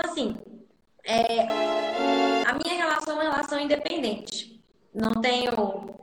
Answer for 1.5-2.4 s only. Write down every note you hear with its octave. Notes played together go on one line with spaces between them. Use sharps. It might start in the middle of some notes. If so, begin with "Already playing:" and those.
Already playing: A3 D4 F4 G#4 E5
A#3 C#4 F#4 A4 F5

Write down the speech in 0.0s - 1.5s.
assim, é,